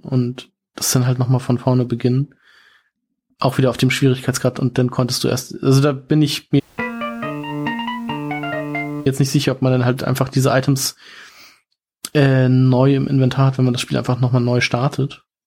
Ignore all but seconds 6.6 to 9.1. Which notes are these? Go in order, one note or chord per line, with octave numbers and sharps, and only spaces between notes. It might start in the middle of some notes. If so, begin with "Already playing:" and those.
A#3 B4
D5
D3 D#5
A#5
A#3 A#5
A#5
B5
D3 A#5
F#5
F5
D3 D#5
F5